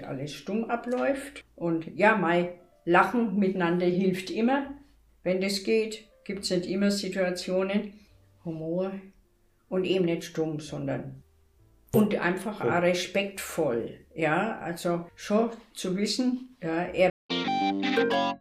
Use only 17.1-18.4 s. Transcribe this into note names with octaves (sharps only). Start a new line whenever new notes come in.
F2 A#3
G1 F2 G5
G2
B3 C4
F#1 A#4 C5
F#1 C#5 F5 G5 B5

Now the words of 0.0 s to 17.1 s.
alles stumm abläuft. Und ja, mal lachen miteinander hilft immer, wenn das geht gibt es nicht immer Situationen, Humor und eben nicht stumm, sondern und einfach auch respektvoll. Ja, also schon zu wissen, ja, er